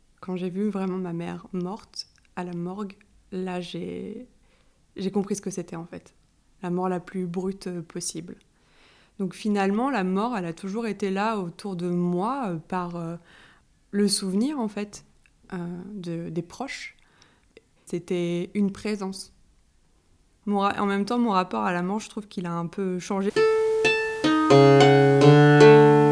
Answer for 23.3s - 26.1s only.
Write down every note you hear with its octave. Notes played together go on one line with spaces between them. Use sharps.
A4
A5
D#4
C#3
F#5
D3
A3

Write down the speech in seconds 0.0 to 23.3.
quand j'ai vu vraiment ma mère morte à la morgue, là, j'ai compris ce que c'était, en fait. La mort la plus brute possible. Donc finalement, la mort, elle a toujours été là autour de moi euh, par euh, le souvenir, en fait, euh, de, des proches. C'était une présence. en même temps, mon rapport à la mort, je trouve qu'il a un peu changé.